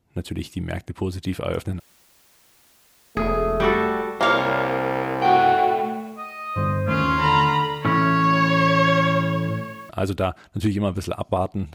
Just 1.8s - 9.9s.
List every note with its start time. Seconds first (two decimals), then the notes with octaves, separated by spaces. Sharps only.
3.17 E1 A3 G#4
3.60 G3 F#4 A4
4.21 C2 A#3 C5 C#5 F5
5.22 A3 F#4 G5
6.17 D#5
6.56 G2 D3 G3 C5
6.88 D#2 D#3 A3 C#4 F4
7.20 D3 A#5 B5
7.85 A2 E3 C#4 C#5